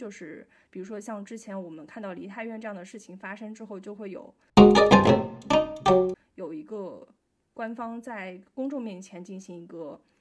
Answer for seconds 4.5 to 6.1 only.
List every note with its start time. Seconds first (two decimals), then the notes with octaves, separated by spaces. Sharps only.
4.57 G#2 G#3 A#3 F#4 D#5 A#5
4.75 G#4 A#4 D5 D#5
4.91 C2 G2 E3 C5 G#5 A5
5.06 A#1 A2 C3
5.51 D4 D#4
5.86 F#3 G4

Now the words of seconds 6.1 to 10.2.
有一个官方在公众面前进行一个